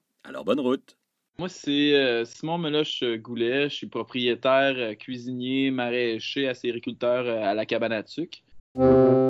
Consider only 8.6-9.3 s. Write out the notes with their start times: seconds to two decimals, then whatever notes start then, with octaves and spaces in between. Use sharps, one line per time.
8.78 E2 C3 C4
8.98 B2